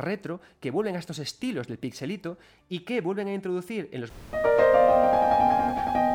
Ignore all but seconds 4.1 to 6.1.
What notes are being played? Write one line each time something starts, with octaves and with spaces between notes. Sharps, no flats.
D#5
A#4 D5
C5 D#5
D5 F5
D#5 G5
G5
G#5
G5
G#5
G5
G#5
G5
G#5
G5
G#5
D#5 G5